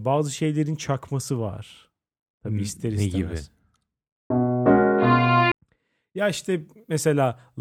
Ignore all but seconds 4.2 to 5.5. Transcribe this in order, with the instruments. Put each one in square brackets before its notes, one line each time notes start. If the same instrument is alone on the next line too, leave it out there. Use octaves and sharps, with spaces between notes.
[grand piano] B2
G#3 C#4 F#4 A#4
[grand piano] B2 [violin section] F4